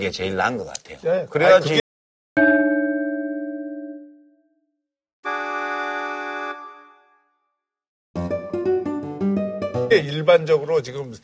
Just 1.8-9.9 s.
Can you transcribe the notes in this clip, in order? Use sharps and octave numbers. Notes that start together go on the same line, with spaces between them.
D4 D#4 C#5 E5 G6 C#7
D4 F#4 G#4 D6
F2
D5
F4
F#4
D4
D3
G3
D#5
D5
B2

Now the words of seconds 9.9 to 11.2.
그게 일반적으로 지금